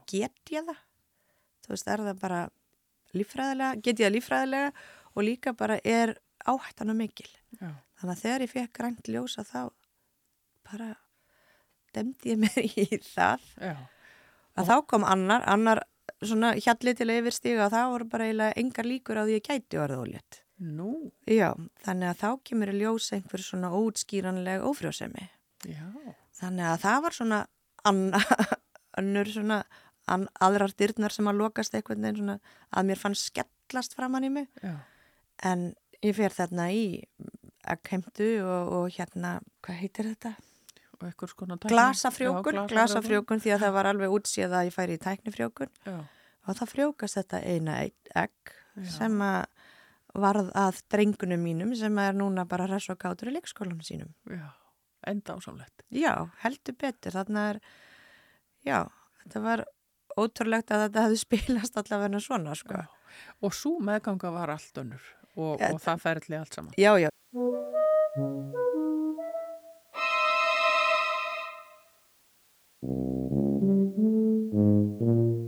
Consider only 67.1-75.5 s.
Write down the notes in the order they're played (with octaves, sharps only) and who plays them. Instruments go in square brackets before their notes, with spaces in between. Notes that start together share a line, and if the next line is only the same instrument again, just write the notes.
[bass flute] B3
D5
D#5
C#3
B4
D#4
E5
E5
[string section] D#5 E5 C6 D#6 E6
[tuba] C2
C#2
G3
A3
G#2
A#2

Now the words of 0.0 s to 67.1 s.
get ég það? Þú veist, er það bara líffræðilega, get ég það líffræðilega og líka bara er áhættan og mikil Já. þannig að þegar ég fekk grænt ljósa þá bara demdi ég mér í það Já. að þá kom annar, annar svona hjalli til að yfirstíga og það voru bara eiginlega engar líkur á því að ég gæti orðið ólétt. Nú. Já, þannig að þá kemur í ljós einhver svona ótskýranleg ófrjósemi. Já. Þannig að það var svona anna, önnur svona aðrar dyrnar sem að lokast svona að mér fannst skellast framann í mig. Já. En ég fer þarna í ekkheimtu og, og hérna, hvað heitir þetta? Glasafrjókun, glasafrjókun því að það var alveg útsíð að ég færi í tæknifrjókun. Já. og það frjókast þetta eina egg Já. sem að varð að drengunum mínum sem er núna bara ræs og gátur í leikskólanum sínum. Já. Enda ásamlegt. Já, heldur betur. Þarna er, já, þetta var ótrúlegt að þetta hefði spilast allavega svona, sko. Já. Og svo meðganga var allt önnur og, og það ferli allt saman. Já, já,